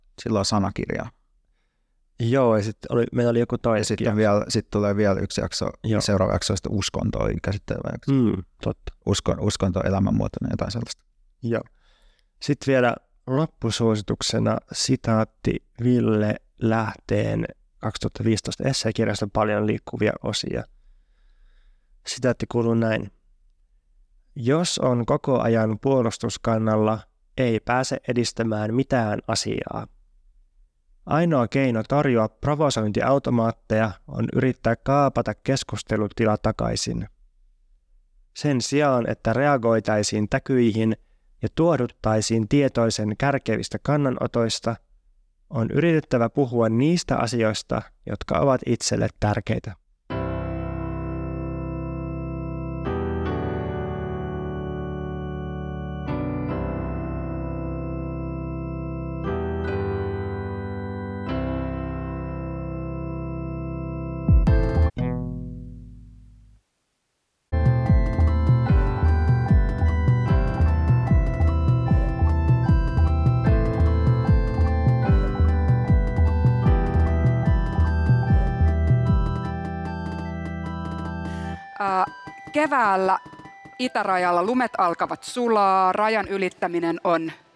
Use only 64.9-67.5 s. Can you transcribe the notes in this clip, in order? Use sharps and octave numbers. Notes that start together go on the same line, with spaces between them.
G#1 B2 E3